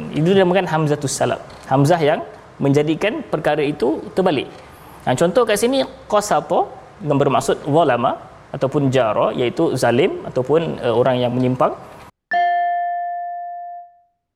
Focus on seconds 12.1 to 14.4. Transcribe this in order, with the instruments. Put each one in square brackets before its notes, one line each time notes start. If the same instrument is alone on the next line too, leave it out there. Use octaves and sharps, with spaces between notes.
[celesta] F5 A6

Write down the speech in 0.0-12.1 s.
Itu dinamakan hamzatus salab. Hamzah yang menjadikan perkara itu terbalik. Nah, contoh kat sini qasata yang bermaksud zalama ataupun jara iaitu zalim ataupun uh, orang yang menyimpang.